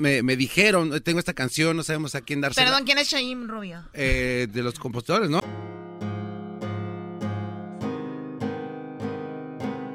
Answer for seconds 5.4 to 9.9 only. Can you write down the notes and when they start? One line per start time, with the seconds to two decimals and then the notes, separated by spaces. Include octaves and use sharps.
5.41 G#2 F3 G#3
6.01 G#2 F3 G#3
6.61 G#2 F3 G#3
7.21 G#2 F3 G#3
7.81 C3 D#3 G#3 B3
8.40 C3 D#3 G#3 B3
9.00 C3 D#3 G#3 B3
9.60 C3 D#3 G#3 B3